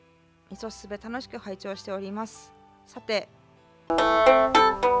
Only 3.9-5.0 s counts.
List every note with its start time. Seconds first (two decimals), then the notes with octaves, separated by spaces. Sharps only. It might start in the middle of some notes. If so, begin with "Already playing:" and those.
Already playing: E3
3.98 A3
4.26 C4
4.54 G3 A4
4.83 B3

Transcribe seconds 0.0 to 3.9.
みそすべ楽しく拝聴しております。さて